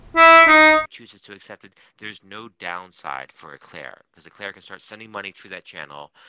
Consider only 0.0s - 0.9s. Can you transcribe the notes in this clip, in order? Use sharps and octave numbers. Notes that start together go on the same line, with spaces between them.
E4
D#4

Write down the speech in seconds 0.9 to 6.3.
chooses to accept it, there's no downside for Eclair because Eclair can start sending money through that channel,